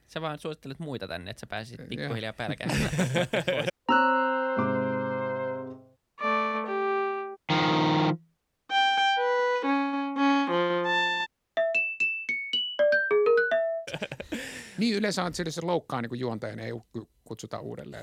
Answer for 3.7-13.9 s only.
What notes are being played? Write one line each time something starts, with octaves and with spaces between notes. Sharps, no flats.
C4 C5 C#5 A#5 E6 F#6
G#2 C3 D6
A3 D5
G4
D#3 F3
G5
B4
C#4
C#4
F3
A5
E5
E7
E7
C#7
F#7
D5
G6
G#4
A#4
F#6
E5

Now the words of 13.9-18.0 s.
Niin, yleensä on se loukkaa niin juontajan ei kutsuta uudelleen.